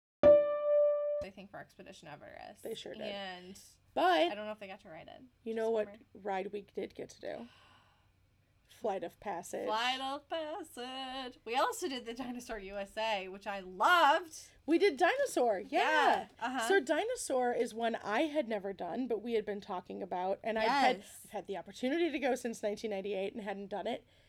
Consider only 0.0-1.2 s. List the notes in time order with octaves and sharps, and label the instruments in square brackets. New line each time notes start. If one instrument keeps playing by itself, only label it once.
[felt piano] D5